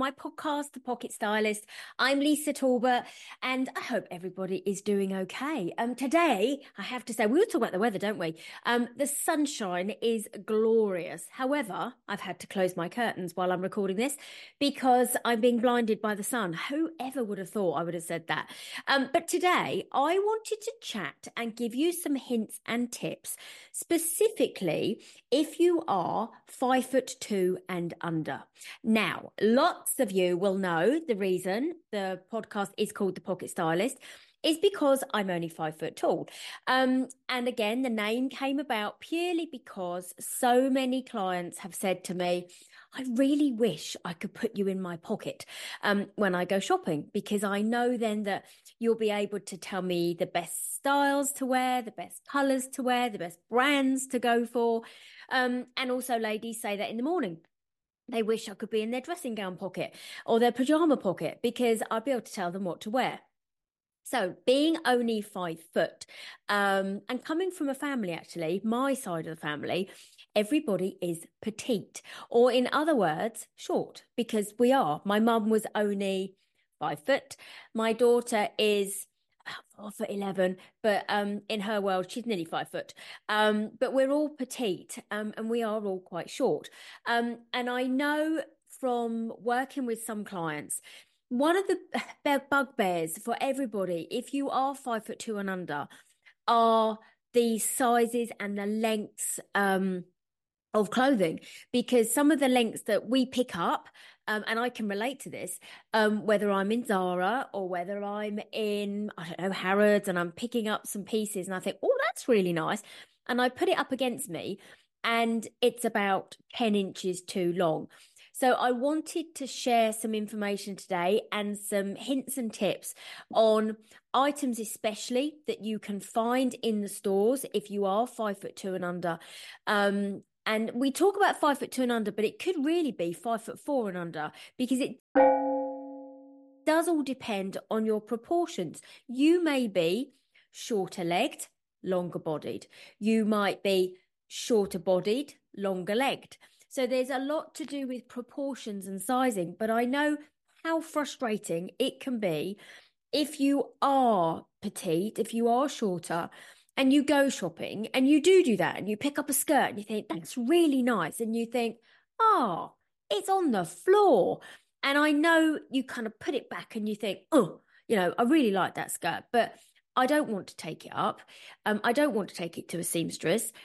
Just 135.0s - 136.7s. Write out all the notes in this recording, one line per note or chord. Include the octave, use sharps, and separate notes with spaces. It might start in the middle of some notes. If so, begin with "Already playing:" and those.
C#4 C5 E5 F5 G#5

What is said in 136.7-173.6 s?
does all depend on your proportions. You may be shorter legged, longer bodied. You might be shorter bodied, longer legged. So there's a lot to do with proportions and sizing, but I know how frustrating it can be if you are petite, if you are shorter, and you go shopping and you do do that and you pick up a skirt and you think that's really nice. And you think oh it's on the floor. And i know you kind of put it back and you think oh you know i really like that skirt but i don't want to take it up. Um, i don't want to take it to a seamstress.